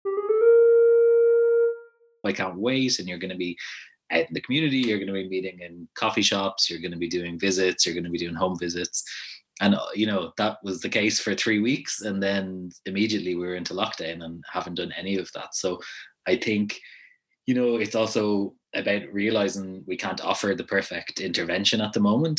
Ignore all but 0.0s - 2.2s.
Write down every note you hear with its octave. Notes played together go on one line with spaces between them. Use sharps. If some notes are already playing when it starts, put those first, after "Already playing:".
G4
G#4
A4
A#4